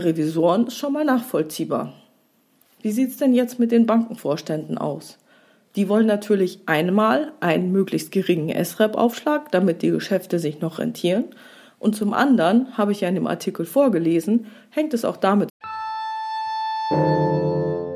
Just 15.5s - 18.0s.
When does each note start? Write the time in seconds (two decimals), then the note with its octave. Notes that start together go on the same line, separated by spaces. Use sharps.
15.64 A5 E6
16.91 F2 D3 D#3 F#3